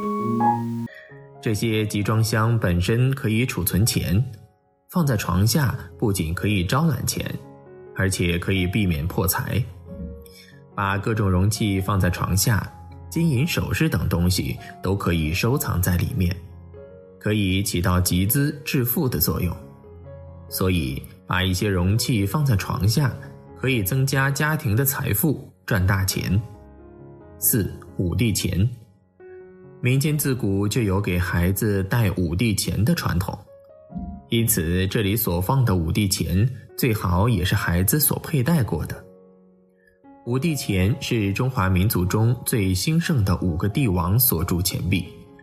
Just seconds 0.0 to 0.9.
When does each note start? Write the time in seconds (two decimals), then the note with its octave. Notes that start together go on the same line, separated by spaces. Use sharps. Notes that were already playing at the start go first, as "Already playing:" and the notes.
Already playing: G#3 C#6
0.19 A#2
0.40 G#5
0.46 A#2 A#5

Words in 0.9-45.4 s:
这些集装箱本身可以储存钱，放在床下不仅可以招揽钱，而且可以避免破财。把各种容器放在床下，金银首饰等东西都可以收藏在里面，可以起到集资致富的作用。所以，把一些容器放在床下，可以增加家庭的财富，赚大钱。四五帝钱，民间自古就有给孩子带五帝钱的传统，因此这里所放的五帝钱最好也是孩子所佩戴过的。五帝钱是中华民族中最兴盛的五个帝王所铸钱币，